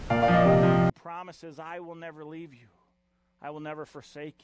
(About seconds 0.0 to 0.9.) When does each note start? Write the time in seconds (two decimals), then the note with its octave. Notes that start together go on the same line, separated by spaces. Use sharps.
0.10 A#2 D5 F5
0.22 D5 F5
0.28 F3
0.34 D#5
0.45 C3 D#5
0.63 F3